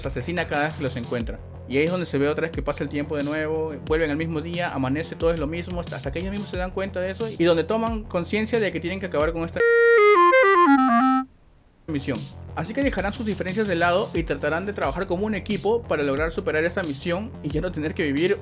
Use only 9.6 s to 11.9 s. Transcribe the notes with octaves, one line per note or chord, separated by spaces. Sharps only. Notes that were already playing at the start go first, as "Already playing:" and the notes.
Already playing: A#4
G#4
F4
C5
G4
F4
C#4
C4
A#3
C4